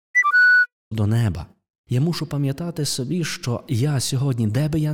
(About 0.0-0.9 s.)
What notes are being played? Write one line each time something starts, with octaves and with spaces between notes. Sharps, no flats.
B6
D6
F#6